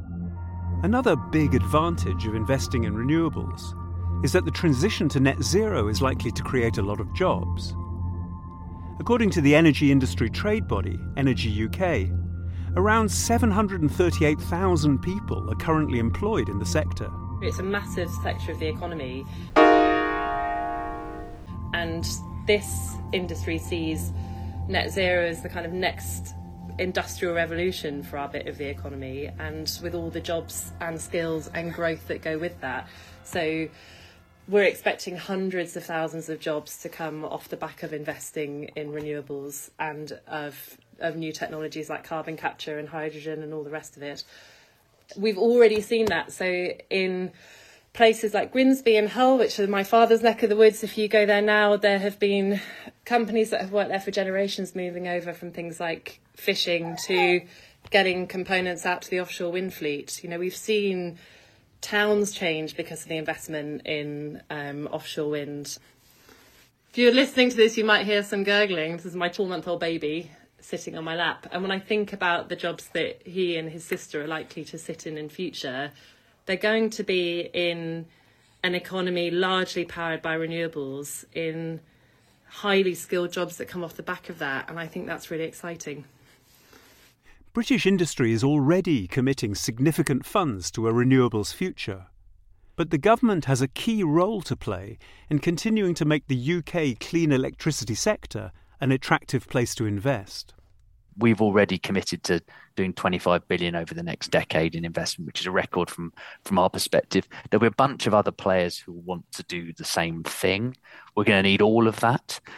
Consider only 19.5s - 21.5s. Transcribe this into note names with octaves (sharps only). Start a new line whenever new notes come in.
D#4 F4 F#4 G#4 A#4 D#5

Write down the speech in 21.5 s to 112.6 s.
and this industry sees net zero as the kind of next industrial revolution for our bit of the economy, and with all the jobs and skills and growth that go with that. So, we're expecting hundreds of thousands of jobs to come off the back of investing in renewables and of of new technologies like carbon capture and hydrogen and all the rest of it. We've already seen that. So in places like Grimsby and Hull, which are my father's neck of the woods, if you go there now, there have been companies that have worked there for generations moving over from things like fishing to getting components out to the offshore wind fleet. You know, we've seen towns change because of the investment in um, offshore wind. If you're listening to this, you might hear some gurgling. This is my two month old baby sitting on my lap. And when I think about the jobs that he and his sister are likely to sit in in future, they're going to be in an economy largely powered by renewables, in highly skilled jobs that come off the back of that. And I think that's really exciting. British industry is already committing significant funds to a renewables future. But the government has a key role to play in continuing to make the UK clean electricity sector an attractive place to invest? We've already committed to doing 25 billion over the next decade in investment, which is a record from from our perspective. There'll be a bunch of other players who want to do the same thing. We're going to need all of that.